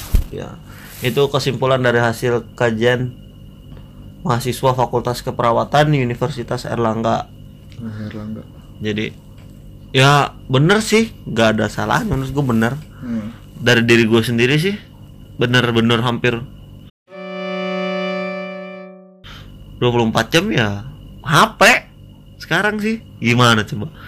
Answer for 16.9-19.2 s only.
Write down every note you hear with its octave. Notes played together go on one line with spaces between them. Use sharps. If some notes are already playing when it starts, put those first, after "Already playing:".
F#3 D5